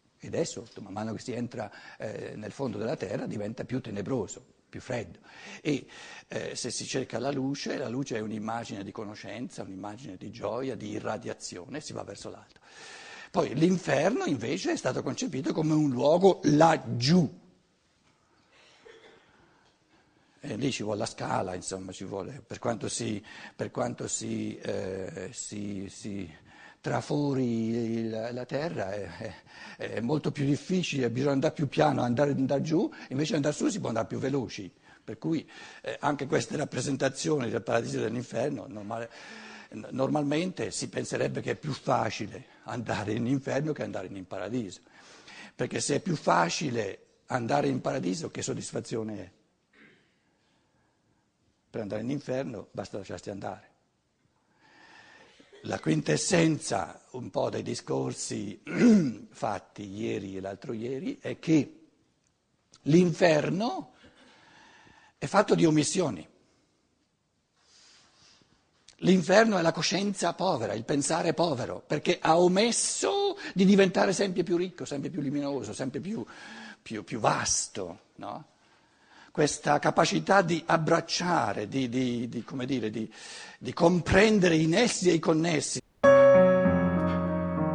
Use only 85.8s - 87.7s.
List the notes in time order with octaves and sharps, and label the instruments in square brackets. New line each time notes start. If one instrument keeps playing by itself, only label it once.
[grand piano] C3 [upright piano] C#5
[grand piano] F#3
F2
D#4
D#4
D#3